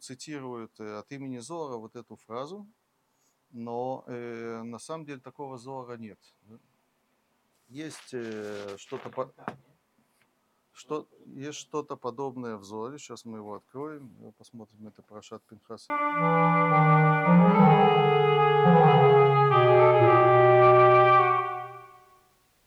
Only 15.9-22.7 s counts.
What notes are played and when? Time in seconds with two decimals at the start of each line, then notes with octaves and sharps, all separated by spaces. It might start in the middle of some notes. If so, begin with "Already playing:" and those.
Already playing: D4
16.13 E3
16.69 D#3
17.26 F3 D#4
17.39 G#4
17.45 G3
17.54 E3 A4
17.63 D#3
17.68 G#4
17.75 D#3
17.82 D3
18.38 G#4
18.65 F3
18.72 E3
18.80 D#3
18.87 D3
18.94 C#3
19.50 B2 G4
19.65 G#4
19.79 A4
19.93 G#4
20.00 A#2
20.06 B2 G4
21.19 F#4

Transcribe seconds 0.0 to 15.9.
цитируют э, от имени Зора вот эту фразу, но э, на самом деле такого Зора нет. Да? Есть э, что-то по... что есть что-то подобное в Зоре. Сейчас мы его откроем, посмотрим, это Парашат Пинхас